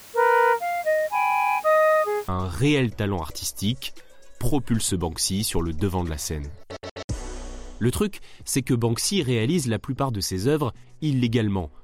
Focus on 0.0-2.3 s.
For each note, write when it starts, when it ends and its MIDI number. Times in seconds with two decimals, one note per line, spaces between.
0.14 0.53 70
0.14 0.53 71
0.57 0.82 77
0.84 1.06 75
1.12 1.58 79
1.12 1.58 80
1.12 1.58 83
1.64 2.04 75
1.64 2.04 87
2.06 2.19 68